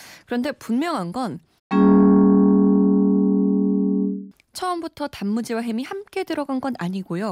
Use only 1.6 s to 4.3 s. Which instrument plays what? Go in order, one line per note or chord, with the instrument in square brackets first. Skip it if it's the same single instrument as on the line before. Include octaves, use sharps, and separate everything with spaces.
[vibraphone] G3 A#3 C#4 F4 G#4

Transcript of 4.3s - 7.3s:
처음부터 단무지와 햄이 함께 들어간 건 아니고요.